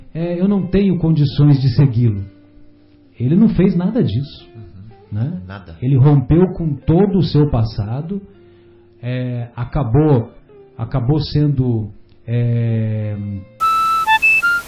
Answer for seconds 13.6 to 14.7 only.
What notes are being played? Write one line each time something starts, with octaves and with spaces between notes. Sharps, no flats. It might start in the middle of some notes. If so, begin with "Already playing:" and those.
E6
A5
E7
F6